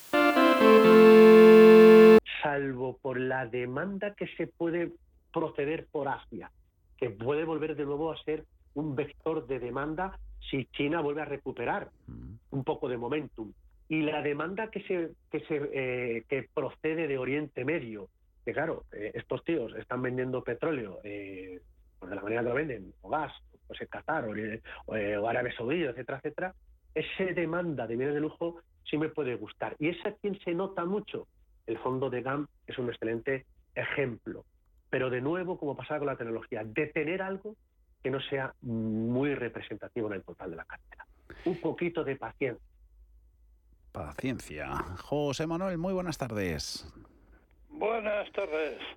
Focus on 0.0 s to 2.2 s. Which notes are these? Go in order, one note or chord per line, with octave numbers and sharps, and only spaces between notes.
D4 F4
C4 E4
A3 C4
F3 A3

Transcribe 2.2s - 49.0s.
salvo por la demanda que se puede proceder por Asia, que puede volver de nuevo a ser un vector de demanda si China vuelve a recuperar un poco de momentum. Y la demanda que se que se eh, que procede de Oriente Medio, que claro, eh, estos tíos están vendiendo petróleo eh, pues de la manera que lo venden, o gas, pues en Qatar, o, o Arabia Saudí, etcétera, etcétera, esa demanda de bienes de lujo sí me puede gustar. Y es a quien se nota mucho. El fondo de GAM es un excelente ejemplo. Pero de nuevo, como pasaba con la tecnología, de tener algo que no sea muy representativo en el total de la cartera. Un poquito de paciencia. Paciencia. José Manuel, muy buenas tardes. Buenas tardes.